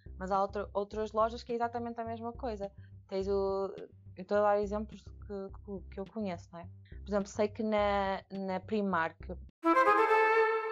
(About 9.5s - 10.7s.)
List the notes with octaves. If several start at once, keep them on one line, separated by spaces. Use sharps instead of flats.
E4
C5
G#4
A4
A4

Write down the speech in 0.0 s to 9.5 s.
Mas há outro, outras lojas que é exatamente a mesma coisa. Tens o. Eu estou a dar exemplos que, que eu conheço, não é? Por exemplo, sei que na, na Primark